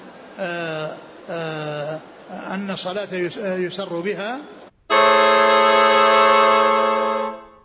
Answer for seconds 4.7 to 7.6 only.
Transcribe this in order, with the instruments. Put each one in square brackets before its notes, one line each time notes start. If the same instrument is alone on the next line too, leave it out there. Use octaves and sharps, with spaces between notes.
[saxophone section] A3 E4 G#4 C5 C#5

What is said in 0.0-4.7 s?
آه، آه، أن الصلاة يسر بها